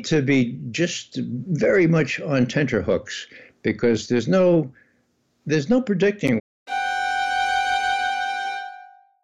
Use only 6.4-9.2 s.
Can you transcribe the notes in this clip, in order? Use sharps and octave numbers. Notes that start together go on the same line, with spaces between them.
F#5 G5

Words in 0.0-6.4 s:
to be just very much on tenterhooks because there's no there's no predicting